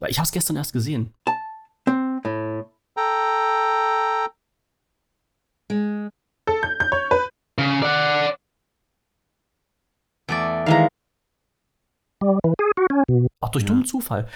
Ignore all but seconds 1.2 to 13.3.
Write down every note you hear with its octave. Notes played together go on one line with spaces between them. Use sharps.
A5
C4
A2
A4 G5 A#5
G#3
A4
G6
G6
C#5
B4
C#3
D5 F#5
E2 A3 D5
D#3 E3 G#3 F5 A#5
G3
E3
G#4
F#4
C#4
B2